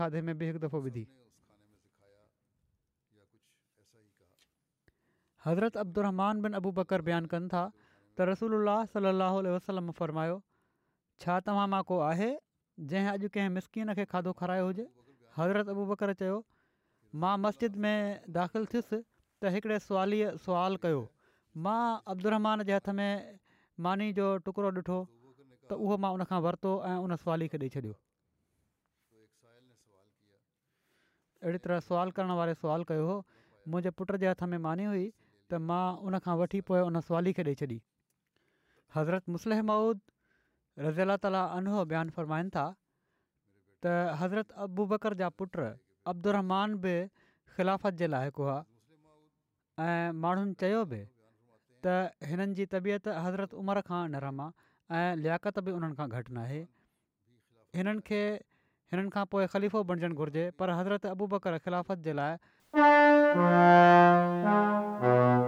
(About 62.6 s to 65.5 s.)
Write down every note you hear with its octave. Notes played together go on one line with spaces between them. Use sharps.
D4
F3
G#3
B2